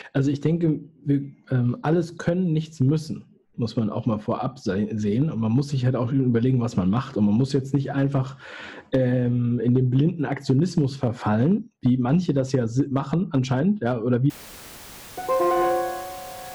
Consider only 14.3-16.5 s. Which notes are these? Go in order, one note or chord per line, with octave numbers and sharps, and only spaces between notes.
F#5
C5
F4
F#5
C#5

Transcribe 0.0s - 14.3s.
also ich denke, wir ähm, alles können, nichts müssen muss man auch mal vorab sehen. Und man muss sich halt auch überlegen, was man macht. Und man muss jetzt nicht einfach ähm, in den blinden Aktionismus verfallen, wie manche das ja machen anscheinend, ja, oder wie